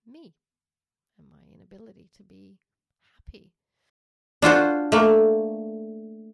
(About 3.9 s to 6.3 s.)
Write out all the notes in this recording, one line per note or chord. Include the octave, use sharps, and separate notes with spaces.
D4 F4 F#4 C5
A3 A#3